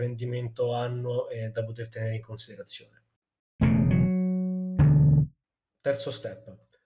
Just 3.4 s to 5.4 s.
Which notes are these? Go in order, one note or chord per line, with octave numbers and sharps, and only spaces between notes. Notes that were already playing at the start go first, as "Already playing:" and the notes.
E1 E2 C#3 A3
F#3
E1 D2 D3